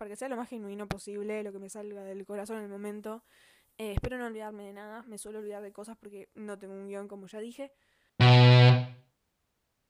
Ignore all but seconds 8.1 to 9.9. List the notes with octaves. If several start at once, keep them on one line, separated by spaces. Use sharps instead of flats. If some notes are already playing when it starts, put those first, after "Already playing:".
B2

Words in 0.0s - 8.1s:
para que sea lo más genuino posible, lo que me salga del corazón en el momento. Eh, espero no olvidarme de nada, me suelo olvidar de cosas porque no tengo un guion, como ya dije.